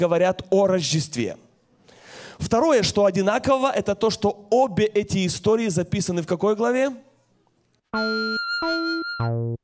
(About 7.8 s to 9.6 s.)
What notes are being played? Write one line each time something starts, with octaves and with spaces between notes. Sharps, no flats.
A3 F6
E4
A#2